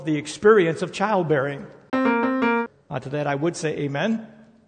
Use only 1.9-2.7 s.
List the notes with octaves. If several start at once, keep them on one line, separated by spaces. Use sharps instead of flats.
C4
A#3
C4
A#3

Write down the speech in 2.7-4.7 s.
Uh, to that, I would say amen.